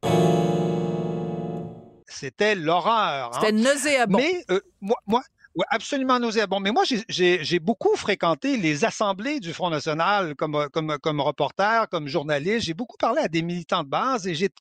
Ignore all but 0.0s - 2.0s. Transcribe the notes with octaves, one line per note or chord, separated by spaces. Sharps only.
D2 A#2 E3 F#3 A#3